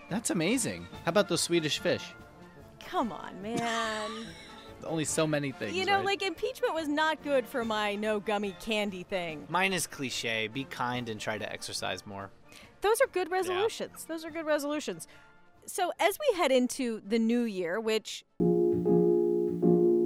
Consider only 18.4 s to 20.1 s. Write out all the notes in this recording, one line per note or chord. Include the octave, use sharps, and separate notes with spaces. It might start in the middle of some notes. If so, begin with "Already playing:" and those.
Already playing: F3 A#3 D4 F4 G#4
F3 A#3 D4 F4 G#4
F3 A#3 D4 F4 G#4